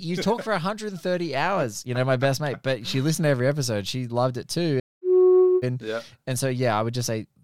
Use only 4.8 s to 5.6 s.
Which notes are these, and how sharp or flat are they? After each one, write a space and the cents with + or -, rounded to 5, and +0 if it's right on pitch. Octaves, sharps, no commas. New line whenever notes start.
F#4 -15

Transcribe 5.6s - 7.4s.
And, Yeah. and so, yeah, I would just say,